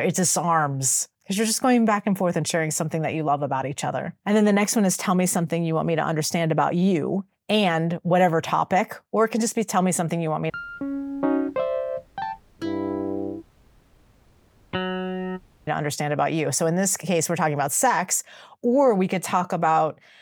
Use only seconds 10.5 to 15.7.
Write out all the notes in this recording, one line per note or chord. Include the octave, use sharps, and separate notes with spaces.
F6
C#4
C#4 D#4 F#4
C5 D5 E5
G5 A5
G2 E4
F#3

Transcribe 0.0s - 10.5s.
It disarms because you're just going back and forth and sharing something that you love about each other. And then the next one is tell me something you want me to understand about you and whatever topic, or it can just be tell me something you want me